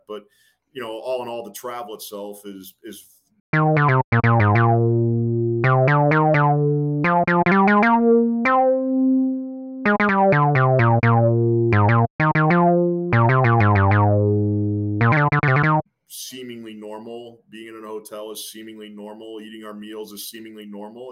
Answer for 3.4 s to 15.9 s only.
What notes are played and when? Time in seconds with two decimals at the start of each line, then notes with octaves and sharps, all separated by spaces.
3.53 D#3
3.77 D3
3.88 C3
4.12 A#2
4.24 A#2
4.40 G#2
4.55 A#2
5.64 C3
5.88 D3
6.11 D#3
6.34 D3
7.04 F3
7.27 F3
7.46 F3
7.51 G3
7.68 G#3
7.83 A#3
8.45 C4
9.85 G#3
10.00 G#3
10.09 G3
10.32 D3
10.55 C3
10.79 A#2
11.03 A#2
11.72 G#2
11.89 A#2
12.20 D#3
12.35 D#3
12.50 F3
13.13 A#2
13.29 C3
13.44 A#2
13.60 G#2
13.75 G2
13.91 G#2
15.01 A#2
15.12 D#3
15.17 D3
15.32 D3
15.43 D3
15.48 C3
15.56 D3
15.63 D#3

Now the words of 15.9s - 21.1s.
seemingly normal. Being in a hotel is seemingly normal. Eating our meals is seemingly normal.